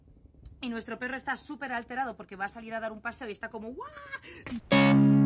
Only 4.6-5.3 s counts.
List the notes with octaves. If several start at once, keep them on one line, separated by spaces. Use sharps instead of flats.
C#3 G#3 C#4 C#5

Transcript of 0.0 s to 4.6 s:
y nuestro perro está súper alterado porque va a salir a dar un paseo y está como ¡guau!